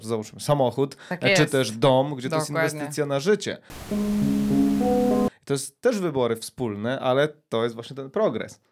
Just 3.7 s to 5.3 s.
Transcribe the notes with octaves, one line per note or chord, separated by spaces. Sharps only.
G#3
C#3
C#3
B3
G#3